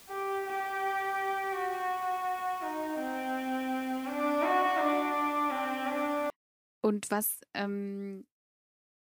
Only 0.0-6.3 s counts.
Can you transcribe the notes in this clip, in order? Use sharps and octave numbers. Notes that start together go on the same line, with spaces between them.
G4
G4
F#4
D#4
C4
D4
F#4
D4
C4
D4